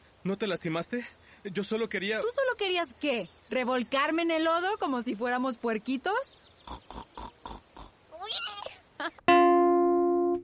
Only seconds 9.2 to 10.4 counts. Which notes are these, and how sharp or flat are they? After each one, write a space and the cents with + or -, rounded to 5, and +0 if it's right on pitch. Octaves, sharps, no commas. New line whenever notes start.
C#4 +0 F4 +0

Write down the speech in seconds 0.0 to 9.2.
¿No te lastimaste? Yo solo quería... ¿Tú solo querías qué? ¿Revolcarme en el lodo como si fuéramos puerquitos?